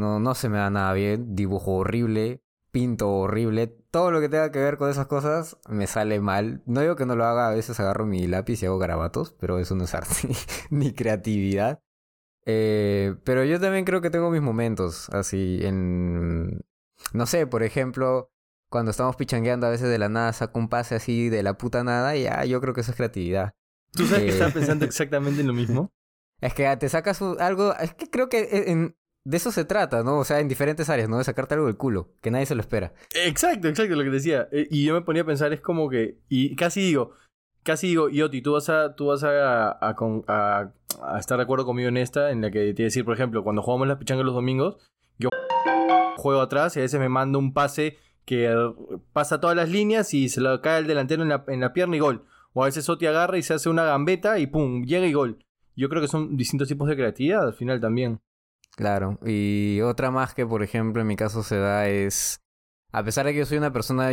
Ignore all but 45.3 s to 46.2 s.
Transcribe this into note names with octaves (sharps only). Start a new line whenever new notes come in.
C5
A#5
E4 C5 G5
F#5 C#6